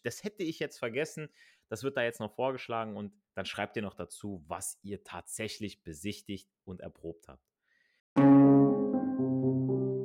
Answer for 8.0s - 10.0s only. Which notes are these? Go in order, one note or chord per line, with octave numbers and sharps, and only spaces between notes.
C#3 C4
G#3
C4
C4
C3
C3
G3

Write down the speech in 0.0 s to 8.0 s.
das hätte ich jetzt vergessen. Das wird da jetzt noch vorgeschlagen und dann schreibt ihr noch dazu, was ihr tatsächlich besichtigt und erprobt habt.